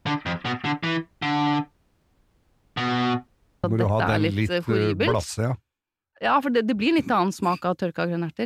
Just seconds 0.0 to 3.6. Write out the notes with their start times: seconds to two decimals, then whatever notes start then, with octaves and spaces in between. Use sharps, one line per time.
0.06 D3
0.26 F2
0.45 B2
0.65 D3
0.83 E3
1.22 D3
2.77 B2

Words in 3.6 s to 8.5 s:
at dette er litt, litt eh, horribelt. blasse, ja. Ja, for det, det blir litt annen smak av tørka grønnerter.